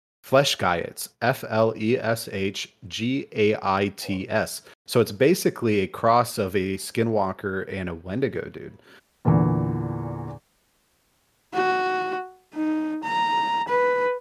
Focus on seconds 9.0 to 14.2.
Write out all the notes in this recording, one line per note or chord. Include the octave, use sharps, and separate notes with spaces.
E2 A#2 D3 E3
F#4
D#4
A#5
B4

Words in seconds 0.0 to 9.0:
flesh gaiets f l e s h g a i t s so it's basically a cross of a skinwalker and a wendigo dude